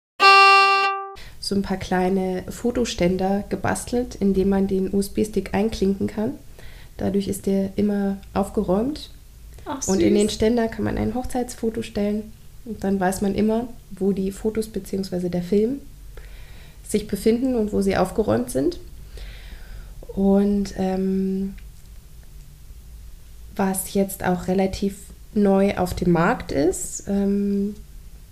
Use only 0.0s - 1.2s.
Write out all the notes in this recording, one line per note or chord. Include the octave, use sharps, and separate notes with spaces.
G4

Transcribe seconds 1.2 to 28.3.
so ein paar kleine Fotoständer gebastelt, in dem man den USB-Stick einklinken kann. Dadurch ist der immer aufgeräumt. Ach, und in den Ständer kann man ein Hochzeitsfoto stellen. Und dann weiß man immer, wo die Fotos bzw. der Film sich befinden und wo sie aufgeräumt sind. Und ähm, was jetzt auch relativ neu auf dem Markt ist, ähm,